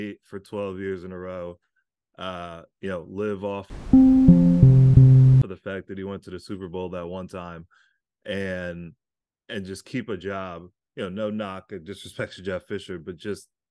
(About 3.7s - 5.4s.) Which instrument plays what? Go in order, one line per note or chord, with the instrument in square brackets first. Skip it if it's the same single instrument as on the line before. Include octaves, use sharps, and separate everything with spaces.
[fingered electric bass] C4
F3
C3
C3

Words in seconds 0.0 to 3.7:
eight for twelve years in a row. Uh, you know, live off